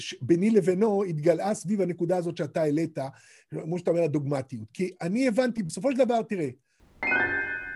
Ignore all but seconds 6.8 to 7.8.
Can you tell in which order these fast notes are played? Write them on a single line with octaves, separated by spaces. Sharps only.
C7 D#7 F#6 G6 A6